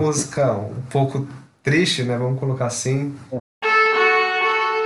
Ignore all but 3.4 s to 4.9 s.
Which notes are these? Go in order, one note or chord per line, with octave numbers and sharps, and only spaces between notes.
A4
F#4
A4